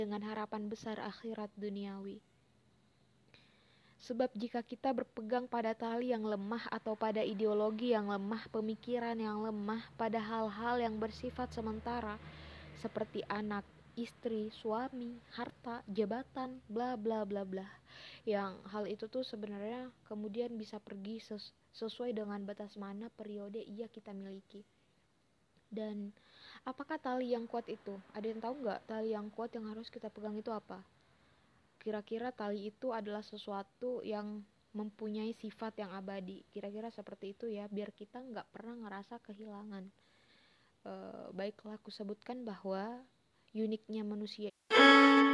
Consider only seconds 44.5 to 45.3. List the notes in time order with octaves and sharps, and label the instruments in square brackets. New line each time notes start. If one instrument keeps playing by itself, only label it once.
[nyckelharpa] C#4 A4